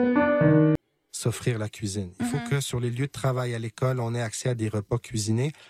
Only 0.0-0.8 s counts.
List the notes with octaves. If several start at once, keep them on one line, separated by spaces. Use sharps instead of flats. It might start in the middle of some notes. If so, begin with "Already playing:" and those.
Already playing: B3
D4
D#3